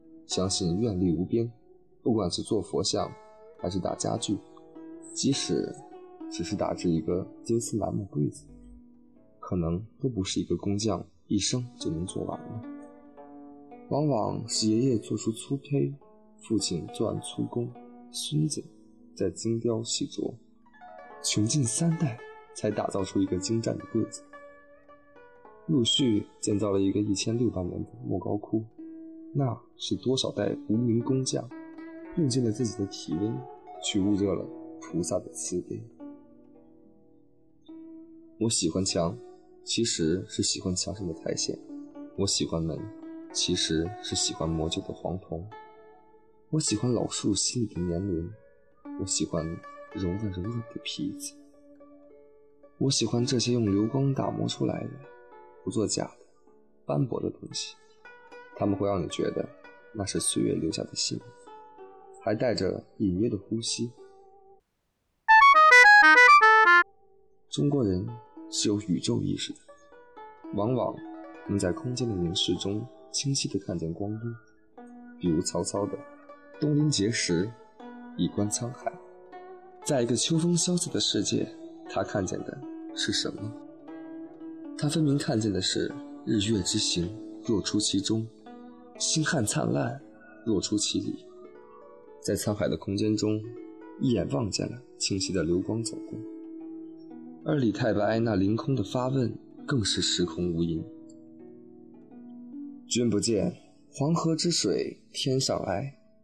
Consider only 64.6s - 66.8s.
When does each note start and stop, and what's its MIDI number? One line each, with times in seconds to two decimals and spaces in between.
65.29 65.39 81
65.41 65.54 85
65.55 65.68 75
65.72 65.84 71
65.85 65.99 80
66.03 66.14 63
66.16 66.27 71
66.28 66.37 86
66.42 66.63 69
66.66 66.80 65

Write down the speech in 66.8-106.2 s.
中国人是有宇宙意识的，往往能在空间的凝视中清晰地看见光阴，比如曹操的“东临碣石，以观沧海”。在一个秋风萧瑟的世界，他看见的是什么？他分明看见的是日月之行，若出其中；星汉灿烂，若出其里。在沧海的空间中，一眼望见了清晰的流光走过。而李太白那凌空的发问，更是时空无垠。君不见黄河之水天上来，